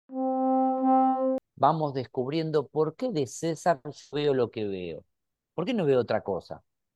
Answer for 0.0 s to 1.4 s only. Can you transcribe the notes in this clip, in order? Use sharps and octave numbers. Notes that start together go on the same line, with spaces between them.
C4
C4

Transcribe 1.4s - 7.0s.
vamos descubriendo por qué de César veo lo que veo. ¿Por qué no veo otra cosa?